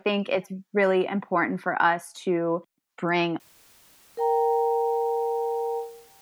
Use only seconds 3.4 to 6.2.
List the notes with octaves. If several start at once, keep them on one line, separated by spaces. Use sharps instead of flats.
A#4 G5 A#5